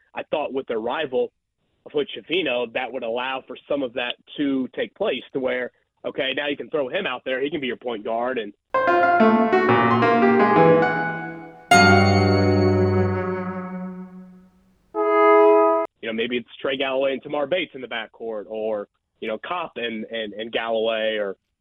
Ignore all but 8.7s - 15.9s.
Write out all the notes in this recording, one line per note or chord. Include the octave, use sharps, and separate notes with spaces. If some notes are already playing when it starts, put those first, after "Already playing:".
C5
F4
F5
A3
F#4
A#2
C6
A#3
G4
G#3
E3
F#5
G2 F#3 F#4 D#5 F5 C#7
E4 G#4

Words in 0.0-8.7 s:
I thought with their rival of Hood Schifino, that would allow for some of that to take place to where, okay, now you can throw him out there. He can be your point guard. And,